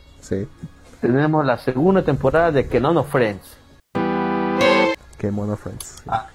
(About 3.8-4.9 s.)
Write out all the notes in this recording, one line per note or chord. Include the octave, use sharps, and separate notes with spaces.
E2 E3 G3 B3
A4 C5 C#5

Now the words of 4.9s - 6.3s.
Kemono Friends. Ah,